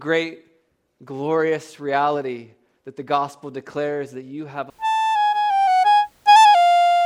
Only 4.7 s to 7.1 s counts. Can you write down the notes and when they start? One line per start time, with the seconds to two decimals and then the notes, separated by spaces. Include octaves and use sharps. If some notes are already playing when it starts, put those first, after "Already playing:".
4.81 A5
5.15 G#5
5.34 G#5
5.50 G5
5.67 F#5
5.85 G#5
6.27 G#5
6.36 A5
6.45 G#5
6.54 F5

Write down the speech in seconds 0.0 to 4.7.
great, glorious reality that the gospel declares that you have